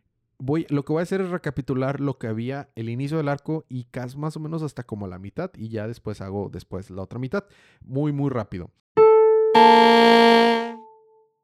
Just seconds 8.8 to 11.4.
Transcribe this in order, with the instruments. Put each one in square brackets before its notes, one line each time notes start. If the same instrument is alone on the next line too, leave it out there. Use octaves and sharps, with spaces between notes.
[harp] A4
[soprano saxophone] A#3 [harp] A5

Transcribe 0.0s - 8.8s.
Voy, lo que voy a hacer es recapitular lo que había el inicio del arco y casi más o menos hasta como la mitad y ya después hago después la otra mitad. Muy, muy rápido.